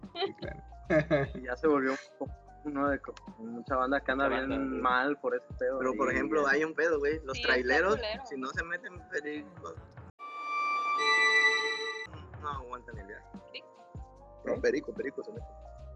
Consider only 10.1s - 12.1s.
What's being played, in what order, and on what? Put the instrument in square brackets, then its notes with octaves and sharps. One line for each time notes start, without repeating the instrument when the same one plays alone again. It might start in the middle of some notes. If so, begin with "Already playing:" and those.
[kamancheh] D6
[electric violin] A4 B6